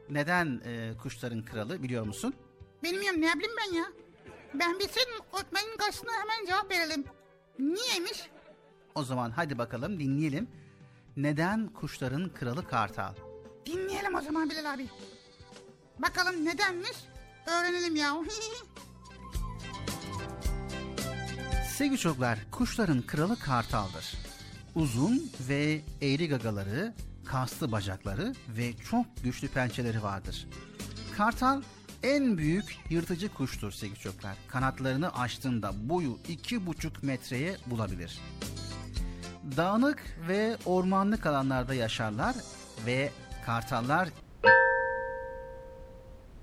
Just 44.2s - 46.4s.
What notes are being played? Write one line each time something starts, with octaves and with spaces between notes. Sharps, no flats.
A#4 C5 A#5 G6 A6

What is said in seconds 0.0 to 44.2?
neden e, kuşların kralı biliyor musun? Bilmiyorum ne bileyim ben ya. Ben bilseydim öğretmenin karşısına hemen cevap verelim. Niyeymiş? O zaman hadi bakalım dinleyelim. Neden kuşların kralı kartal? Dinleyelim o zaman Bilal abi. Bakalım nedenmiş? Öğrenelim ya. Sevgili çocuklar, kuşların kralı kartaldır. Uzun ve eğri gagaları, kaslı bacakları ve çok güçlü pençeleri vardır. Kartal en büyük yırtıcı kuştur sevgili çocuklar. Kanatlarını açtığında boyu iki buçuk metreye bulabilir. Dağınık ve ormanlık alanlarda yaşarlar ve kartallar